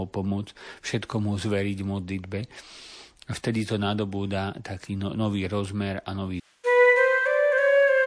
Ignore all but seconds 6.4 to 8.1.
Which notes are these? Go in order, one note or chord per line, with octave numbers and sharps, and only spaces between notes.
B4
C5
D5
C5
C#5
C5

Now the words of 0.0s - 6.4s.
o pomoc, všetko mu zveriť modlitbe. A vtedy to nadobúda taký no, nový rozmer a nový